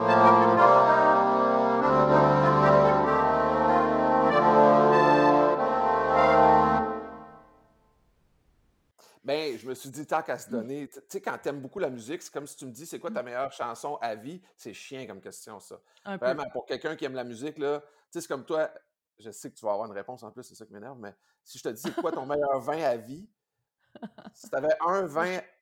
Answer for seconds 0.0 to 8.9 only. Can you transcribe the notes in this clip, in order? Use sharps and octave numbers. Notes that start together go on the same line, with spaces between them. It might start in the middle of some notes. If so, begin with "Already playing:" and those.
Already playing: A2 F3 A#3
A5
A#4
A4
C3 G3 A#3 F4
D#4
D2 D3 G3 C4 D4
D#4
F4
G4
A4
D#2 D#3 A3 C4 G4
F4
D2 D3 F3 D5
A5
D#2 D#3 A3 C4
F5